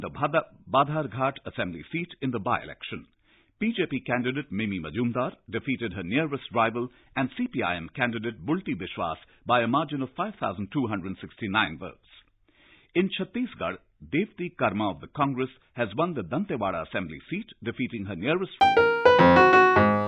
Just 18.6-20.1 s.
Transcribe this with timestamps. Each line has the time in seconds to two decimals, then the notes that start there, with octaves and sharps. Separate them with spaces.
18.61 G5
18.77 A#4
19.05 B4
19.19 F2
19.36 F#4
19.53 F#4
19.76 G#2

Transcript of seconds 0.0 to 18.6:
the Badharghat assembly seat in the by-election. BJP candidate Mimi Majumdar defeated her nearest rival and CPIM candidate Bulti Bishwas by a margin of 5,269 votes. In Chhattisgarh, Devti Karma of the Congress has won the Dantewada assembly seat, defeating her nearest